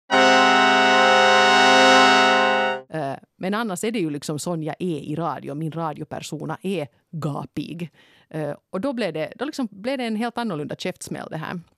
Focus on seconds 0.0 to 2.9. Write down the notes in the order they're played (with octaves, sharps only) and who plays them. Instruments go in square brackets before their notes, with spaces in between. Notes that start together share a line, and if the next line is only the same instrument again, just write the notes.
[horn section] C3 G#3 C4 E5 F#5 A#5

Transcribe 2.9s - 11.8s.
Men annars är det ju liksom sån jag är e i radio. Min radiopersona är gapig. Och då blev det, då liksom blev det en helt annorlunda käftsmäll det här.